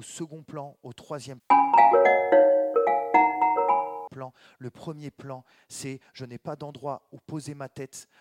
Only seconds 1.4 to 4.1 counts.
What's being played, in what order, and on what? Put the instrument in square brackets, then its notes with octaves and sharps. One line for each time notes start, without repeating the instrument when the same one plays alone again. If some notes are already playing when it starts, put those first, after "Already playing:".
[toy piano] C#4 G#5 B5
A#5
F5 G#5
F#4 A#4 C#5
D#5 F#5
D#4 C#5 F5
A#4 C#5
F5 G#5
D#4 F#5 A#5
F#5 A#5
A#4 C#5 A#5
G#5 B5